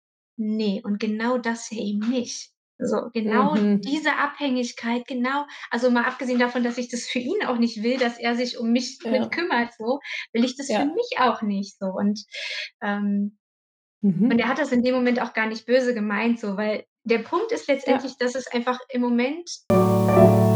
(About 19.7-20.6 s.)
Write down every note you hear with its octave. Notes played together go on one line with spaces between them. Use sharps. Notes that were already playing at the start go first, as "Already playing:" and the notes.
Already playing: A2 F#3 D5
D5
A2 F#3 E5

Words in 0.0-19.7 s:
„Ne, und genau das ja eben nicht.“ So, genau mhm. diese Abhängigkeit, genau, also mal abgesehen davon, dass ich das für ihn auch nicht will, dass er sich um mich ja. mit kümmert, so, will ich das ja. für mich auch nicht so. Und, ähm, mhm. und er hat das in dem Moment auch gar nicht böse gemeint, so, weil der Punkt ist letztendlich, ja. dass es einfach im Moment